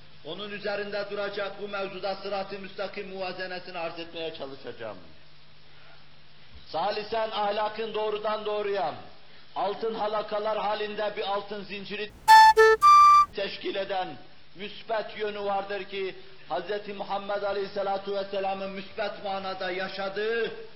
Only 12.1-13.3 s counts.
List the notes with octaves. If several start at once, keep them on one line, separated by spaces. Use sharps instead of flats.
A5
A4
D6